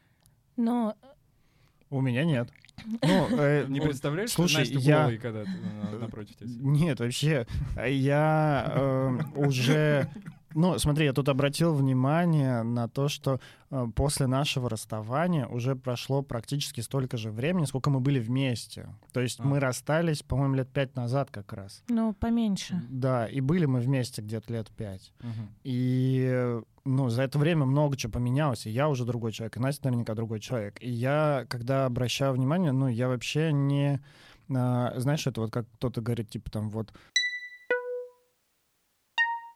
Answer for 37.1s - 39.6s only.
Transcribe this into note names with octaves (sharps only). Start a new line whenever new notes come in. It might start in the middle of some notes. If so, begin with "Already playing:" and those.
B6
B4
A#5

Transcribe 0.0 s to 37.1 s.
Но у меня нет. Ну, э, не представляешь, слушай, что Настя я... когда напротив тебя Нет, вообще, я э, уже ну, смотри, я тут обратил внимание на то, что э, после нашего расставания уже прошло практически столько же времени, сколько мы были вместе. То есть а. мы расстались, по-моему, лет пять назад как раз. Ну, поменьше. Да, и были мы вместе где-то лет пять. Угу. И ну, за это время много чего поменялось, и я уже другой человек, и Настя наверняка другой человек. И я, когда обращаю внимание, ну, я вообще не... А, знаешь, это вот как кто-то говорит, типа, там, вот,